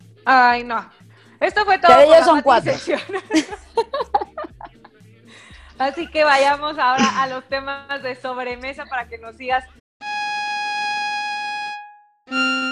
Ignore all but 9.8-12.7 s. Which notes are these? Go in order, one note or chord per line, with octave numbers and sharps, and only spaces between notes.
G#5
C4 F6